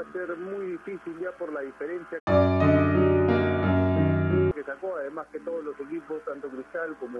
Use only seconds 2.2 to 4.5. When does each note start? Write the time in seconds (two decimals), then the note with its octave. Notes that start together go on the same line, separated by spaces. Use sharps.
2.27 F#2 D5
2.60 D3 D#5
2.95 F#3
3.28 A#3
3.63 F#2
3.96 D#3
4.31 F#3